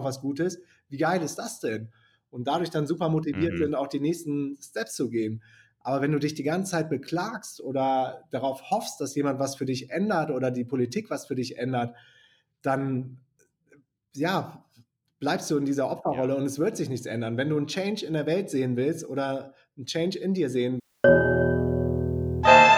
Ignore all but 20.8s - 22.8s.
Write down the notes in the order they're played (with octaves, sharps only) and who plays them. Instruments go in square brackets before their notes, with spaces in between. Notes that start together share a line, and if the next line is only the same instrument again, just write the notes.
[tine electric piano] E2 B2 [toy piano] C#5
[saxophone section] D#2 C5 E5 [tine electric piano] D#5 G#5 [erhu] A5